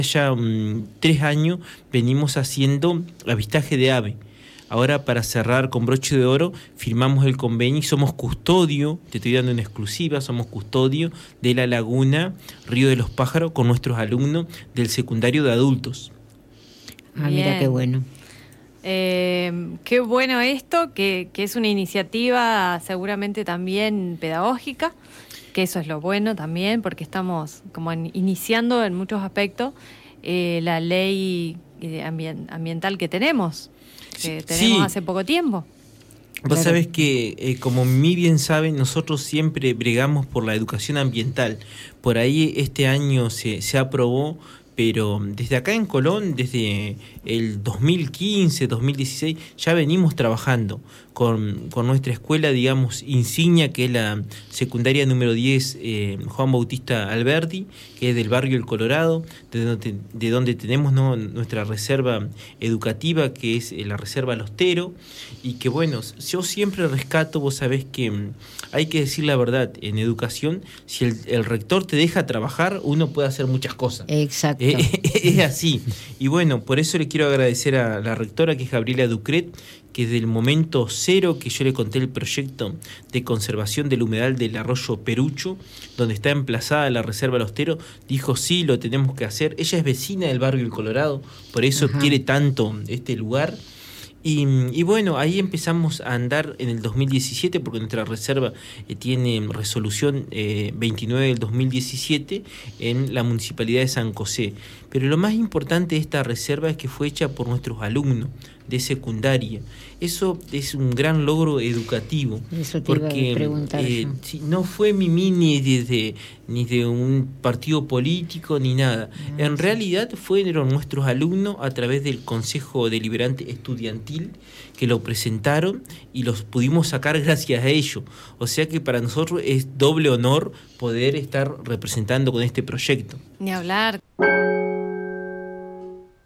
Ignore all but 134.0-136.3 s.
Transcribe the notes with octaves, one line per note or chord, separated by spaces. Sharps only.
F#3 G#4 C#5 G6 C#7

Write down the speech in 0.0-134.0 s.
ya mm, tres años venimos haciendo avistaje de ave. Ahora para cerrar con broche de oro firmamos el convenio y somos custodio, te estoy dando una exclusiva, somos custodio de la laguna Río de los Pájaros con nuestros alumnos del secundario de adultos. Ah, mira qué bueno. Eh, qué bueno esto, que, que es una iniciativa seguramente también pedagógica, que eso es lo bueno también, porque estamos como en- iniciando en muchos aspectos eh, la ley eh, ambien- ambiental que tenemos, que Sí, tenemos sí. hace poco tiempo. Vos Claro. sabés que, eh, como mi bien saben, nosotros siempre bregamos por la educación ambiental. Por ahí este año se, se aprobó, pero desde acá en Colón, desde el 2015, 2016, ya venimos trabajando con, con nuestra escuela, digamos, insignia, que es la secundaria número 10 eh, Juan Bautista Alberti, que es del barrio El Colorado, de donde, de donde tenemos ¿no? nuestra reserva educativa, que es eh, la Reserva Lostero, y que bueno, yo siempre rescato, vos sabés que mm, hay que decir la verdad, en educación, si el, el rector te deja trabajar, uno puede hacer muchas cosas. Exacto. Eh, es así. Y bueno, por eso le quiero agradecer a la rectora, que es Gabriela Ducret, que desde el momento cero que yo le conté el proyecto de conservación del humedal del arroyo Perucho, donde está emplazada la reserva Teros, dijo sí, lo tenemos que hacer. Ella es vecina del barrio El Colorado, por eso Ajá. quiere tanto este lugar. Y, y bueno, ahí empezamos a andar en el 2017, porque nuestra reserva eh, tiene resolución eh, 29 del 2017 en la municipalidad de San José. Pero lo más importante de esta reserva es que fue hecha por nuestros alumnos de secundaria. Eso es un gran logro educativo. Eso te iba a porque preguntar eh, no fue Mimi ni desde ni de un partido político ni nada. Ah, en realidad fueron nuestros alumnos a través del Consejo Deliberante Estudiantil que lo presentaron y los pudimos sacar gracias a ello. O sea que para nosotros es doble honor poder estar representando con este proyecto. Ni hablar,